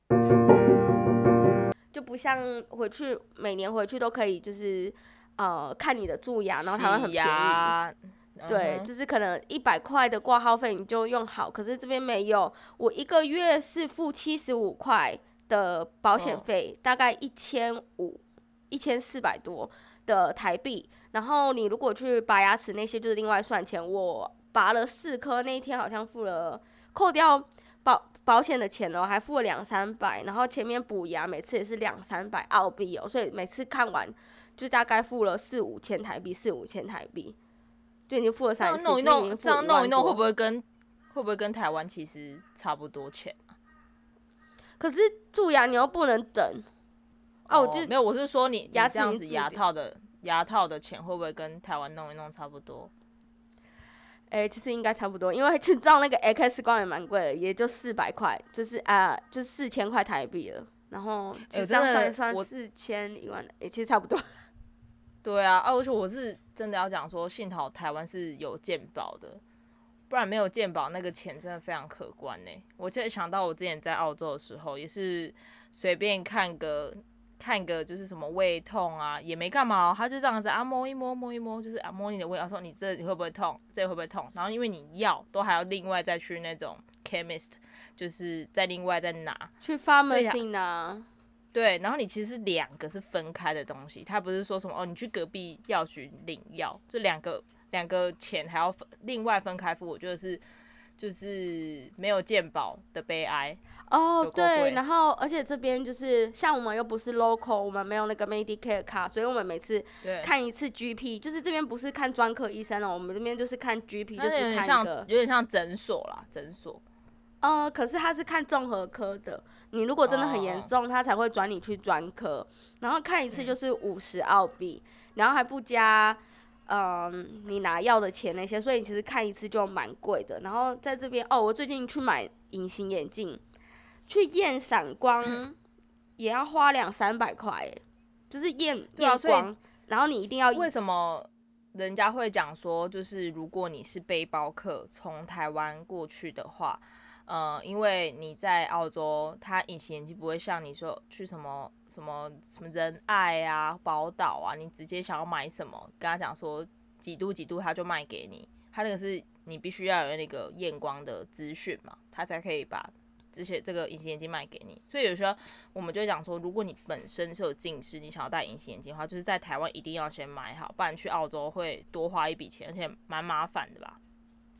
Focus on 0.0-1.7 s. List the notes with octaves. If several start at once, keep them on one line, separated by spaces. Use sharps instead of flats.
A#2
A#2
G3 A#4
G3
A#2
A#2
A#2
G3